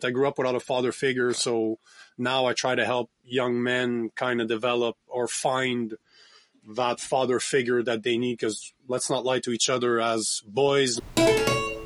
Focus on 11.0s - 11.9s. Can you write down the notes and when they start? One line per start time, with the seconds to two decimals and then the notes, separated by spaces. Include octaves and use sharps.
11.17 E4
11.27 A4
11.37 C#4
11.47 C#5